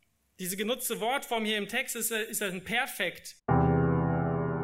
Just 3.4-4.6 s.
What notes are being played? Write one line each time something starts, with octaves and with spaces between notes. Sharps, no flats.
E1 E2 C3 E3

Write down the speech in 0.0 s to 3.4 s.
Diese genutzte Wortform hier im Text ist, ist ein Perfekt.